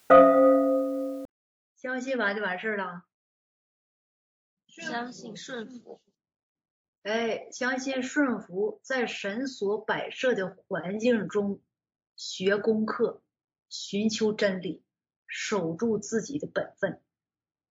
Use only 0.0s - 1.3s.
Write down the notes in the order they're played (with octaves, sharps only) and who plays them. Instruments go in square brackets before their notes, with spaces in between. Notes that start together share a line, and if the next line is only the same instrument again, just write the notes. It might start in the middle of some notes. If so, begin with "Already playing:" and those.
[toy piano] C#4 C5 E5 F5 D#6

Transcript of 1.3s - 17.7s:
相信完就完事儿了。相信顺服。哎，相信顺服，在神所摆设的环境中学功课，寻求真理，守住自己的本分。